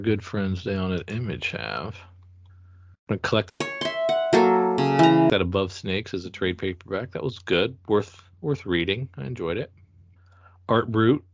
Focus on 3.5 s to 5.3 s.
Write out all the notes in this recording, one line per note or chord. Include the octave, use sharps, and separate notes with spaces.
C#5
E5 C6
F#5
F#3 A#3 A4
C#3
E3 A#5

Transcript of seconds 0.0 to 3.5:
good friends down at Image have. I'm gonna collect